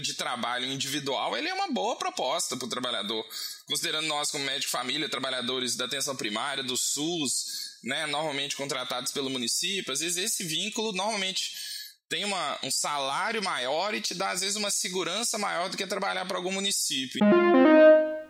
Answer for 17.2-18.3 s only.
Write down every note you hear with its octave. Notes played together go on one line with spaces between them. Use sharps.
G#3
F4
F4
C4
D#4